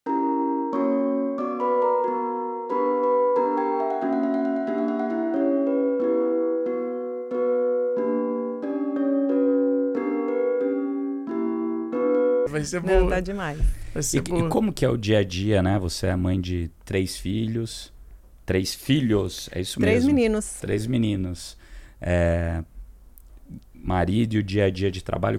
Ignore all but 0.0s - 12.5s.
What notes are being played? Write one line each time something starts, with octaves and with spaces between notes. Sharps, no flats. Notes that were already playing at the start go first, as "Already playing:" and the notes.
C#4 E4 G4 A#4 A#5
A#3 C#4 F#4 C#5 C#6
B3 F#4 D5 D6
B4 B5
A#4 A#5
B3 F#4
B3 D4 G4 B4 B5
B4 B5
B3 D4 G4 A#4 A#5
G4 G5
E5
F#5
A#3 C#4 F#4 E5
F#5
E5
F#5
E5
F#5
A#3 D4 G4 E5
F#5
E5
F#5
E4 E5
C#4 G4 C#5
B4
B3 E4 G4 B4
B3 F#4
B3 F#4 B4
A#3 D4 G4
C#4 D4 G4 D5
C#4 C#5
C#4 F#4 B4
B3 D4 G4 A#4
B4
C#4 G4
A#3 E4 G4
B3 D4 F#4 B4
B4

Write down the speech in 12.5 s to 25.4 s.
Vai ser Não, boa. tá demais. Vai E, ser e boa. como que é o dia a dia, né? Você é mãe de três filhos. Três filhos, é isso Três mesmo? meninos. Três meninos. É, marido e o dia a dia de trabalho.